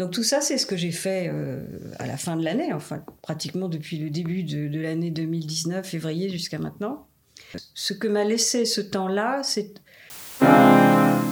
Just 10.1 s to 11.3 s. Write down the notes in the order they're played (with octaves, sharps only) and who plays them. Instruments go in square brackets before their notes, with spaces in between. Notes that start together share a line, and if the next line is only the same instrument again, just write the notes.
[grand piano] C3 E3 G#3 D4 F4 [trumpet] C4